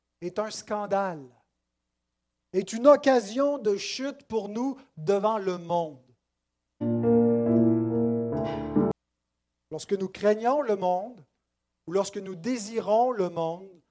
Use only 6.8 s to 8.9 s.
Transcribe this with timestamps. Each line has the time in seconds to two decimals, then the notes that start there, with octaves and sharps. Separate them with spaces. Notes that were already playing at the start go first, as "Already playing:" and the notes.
Already playing: A#2 D4
7.03 A#3
7.46 A#2 E4
7.90 A#3
8.32 D2
8.76 D3 G3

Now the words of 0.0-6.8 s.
est un scandale, est une occasion de chute pour nous devant le monde.